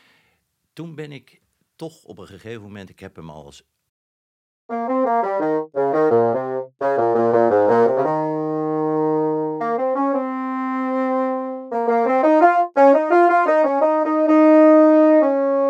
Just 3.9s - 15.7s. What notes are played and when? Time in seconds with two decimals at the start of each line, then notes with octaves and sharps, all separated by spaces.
4.70 A#3
4.88 C4
5.05 A#3
5.23 G3
5.40 D#3
5.75 C#3
5.93 D#3
6.10 A#2
6.33 C3
6.81 C#3
6.98 A#2
7.15 A#2
7.33 A#2
7.50 G#2
7.68 A#2
7.85 C3
7.97 C#3
8.04 D#3
9.61 A#3
9.78 C4
9.96 C#4
10.13 C4
11.71 A#3
11.88 A#3
12.06 C4
12.23 D#4
12.41 F4
12.76 C#4
12.94 D#4
13.11 F4
13.29 F4
13.46 D#4
13.64 C#4
13.81 D#4
14.05 D#4
14.28 D#4
15.22 C#4